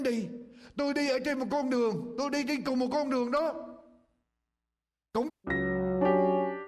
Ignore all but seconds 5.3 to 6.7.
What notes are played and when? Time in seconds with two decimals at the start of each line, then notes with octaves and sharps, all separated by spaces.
5.47 C#2 F#3 A#6
6.01 C#4 D4 G4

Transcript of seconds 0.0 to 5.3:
đi. Tôi đi ở trên một con đường. Tôi đi trên cùng một con đường đó. Cũng